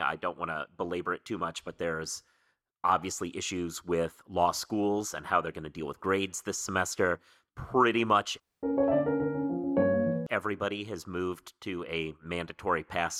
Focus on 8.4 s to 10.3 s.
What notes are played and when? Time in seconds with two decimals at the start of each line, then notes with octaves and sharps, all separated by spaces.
8.63 C#4 A#4
8.77 C#4 C#5
8.88 E5
8.92 D3 D5
9.06 C#4 A#4
9.20 D3 A#4
9.34 C#4
9.49 F3
9.64 C#4
9.77 G2 C#5
9.91 A#3
10.06 E3